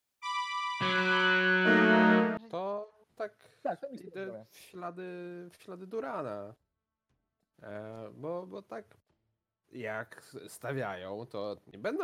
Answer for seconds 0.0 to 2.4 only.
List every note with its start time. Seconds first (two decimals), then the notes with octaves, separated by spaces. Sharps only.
0.22 B5 D6
0.82 F#3 F#6
1.64 A3 A#3 D#4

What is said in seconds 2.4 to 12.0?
życia. To tak Tak, to idę w ślady, w ślady Durana. E, bo, bo tak jak stawiają, to nie będę